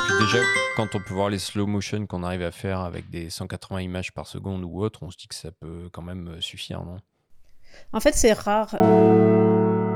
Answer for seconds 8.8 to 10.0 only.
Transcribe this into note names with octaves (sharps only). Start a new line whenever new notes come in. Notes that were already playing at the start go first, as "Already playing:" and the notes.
Already playing: A2 F#3 A3 E5 F#5